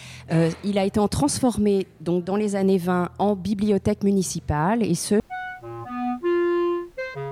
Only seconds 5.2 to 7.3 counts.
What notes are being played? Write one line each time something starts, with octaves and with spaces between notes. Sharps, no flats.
F#5
A#2
B3
F4
C5
C#3